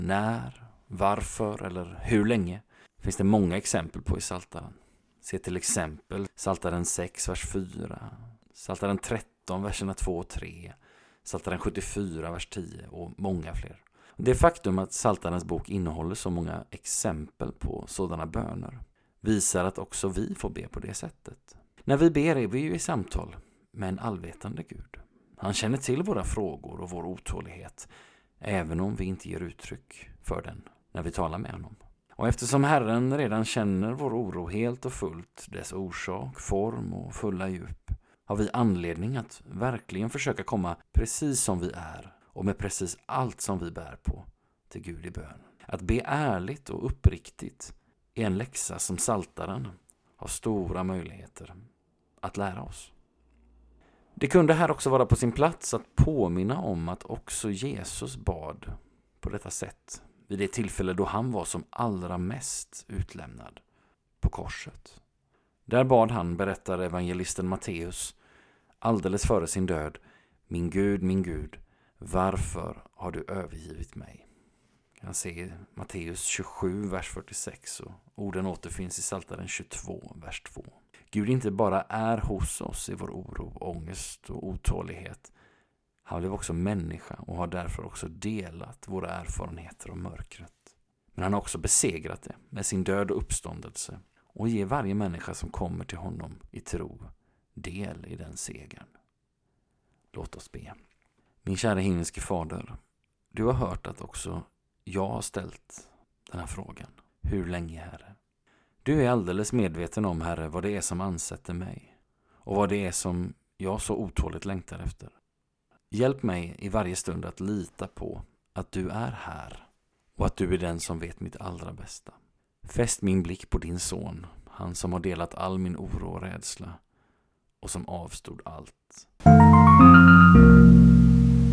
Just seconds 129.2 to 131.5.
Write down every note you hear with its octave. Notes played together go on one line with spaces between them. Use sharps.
F2 D#3 A3 F5
A#5
C6
C#6
F#2 F3 C4 D#6
F6
F6
F6
C2 C3 F3 A#3